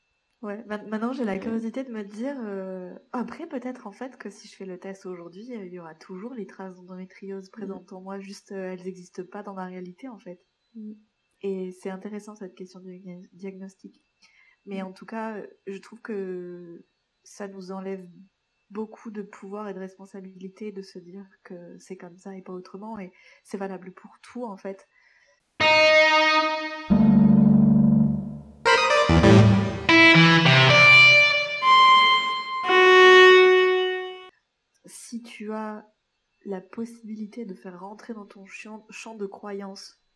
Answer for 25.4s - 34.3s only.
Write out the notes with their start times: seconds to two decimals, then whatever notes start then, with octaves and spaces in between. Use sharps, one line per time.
25.61 D#4
26.90 D2 G3 A3 A#3
28.66 A#4 C5 B5
28.78 D#6
28.90 D5
29.09 E2
29.23 A2 G3
29.89 E4
30.15 E3
30.46 C3
30.70 D5
31.63 C6
32.65 F#4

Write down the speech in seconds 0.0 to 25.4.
Ouais, maintenant j'ai la curiosité de me dire. Euh, après, peut-être en fait que si je fais le test aujourd'hui, il y aura toujours les traces d'endométriose présentes en moi, juste euh, elles n'existent pas dans la réalité en fait. Mm. Et c'est intéressant cette question de diagnostic. Mais mm. en tout cas, je trouve que ça nous enlève beaucoup de pouvoir et de responsabilité de se dire que c'est comme ça et pas autrement. Et c'est valable pour tout en fait.